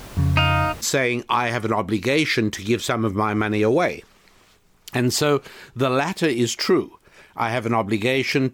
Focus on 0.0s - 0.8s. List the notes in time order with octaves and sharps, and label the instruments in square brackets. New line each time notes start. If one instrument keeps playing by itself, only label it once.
[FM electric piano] F2 C#3
[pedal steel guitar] D#4 F5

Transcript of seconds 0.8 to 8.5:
saying I have an obligation to give some of my money away. And so the latter is true. I have an obligation